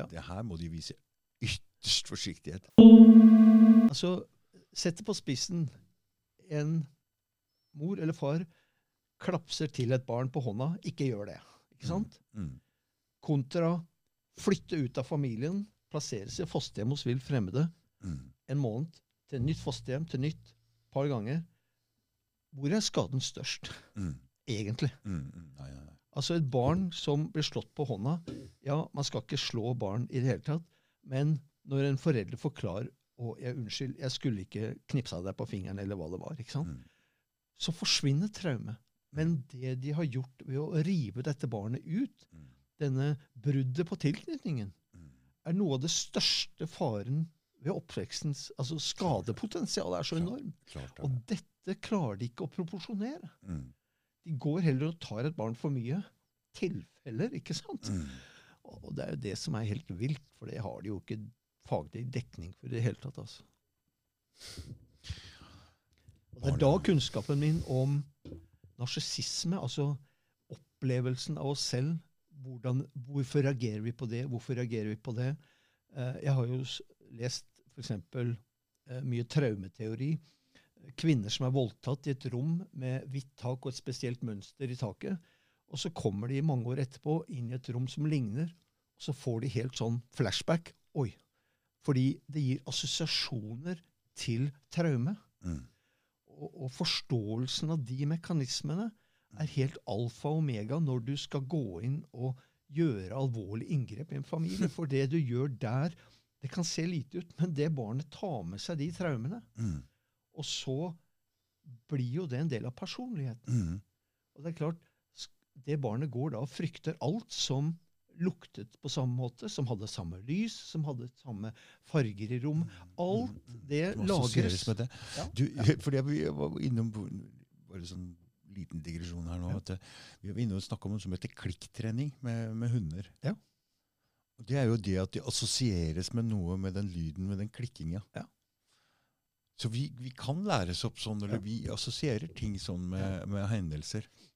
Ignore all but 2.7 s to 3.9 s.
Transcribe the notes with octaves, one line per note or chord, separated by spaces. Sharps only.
A3 A#3